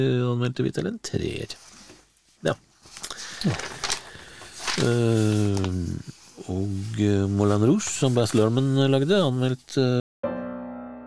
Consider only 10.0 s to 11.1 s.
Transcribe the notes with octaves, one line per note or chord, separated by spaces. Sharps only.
B1 B2 C5 D5